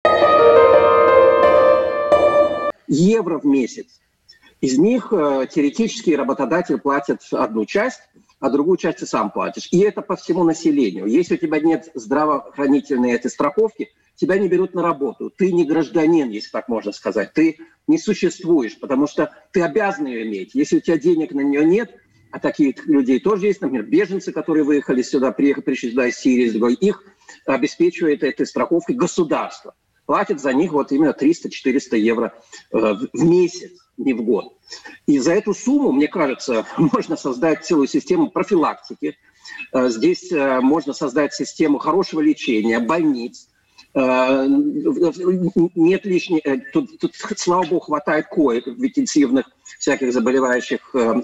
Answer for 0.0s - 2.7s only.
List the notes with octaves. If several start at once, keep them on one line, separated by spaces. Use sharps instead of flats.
D#5
D5
A#4
C5
D5
C5
D5
D5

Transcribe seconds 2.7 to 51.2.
евро в месяц. Из них э, теоретически работодатель платит одну часть, а другую часть ты сам платишь. И это по всему населению. Если у тебя нет здравоохранительной этой страховки, тебя не берут на работу. Ты не гражданин, если так можно сказать. Ты не существуешь, потому что ты обязан ее иметь. Если у тебя денег на нее нет, а таких людей тоже есть, например, беженцы, которые выехали сюда, приехали, пришли сюда из Сирии, другой, их обеспечивает этой страховкой государство. Платит за них вот именно 300-400 евро в месяц, не в год. И за эту сумму, мне кажется, можно создать целую систему профилактики. Здесь можно создать систему хорошего лечения, больниц, Э, нет лишних, э, тут, тут, слава богу, хватает коек в интенсивных всяких заболевающих э,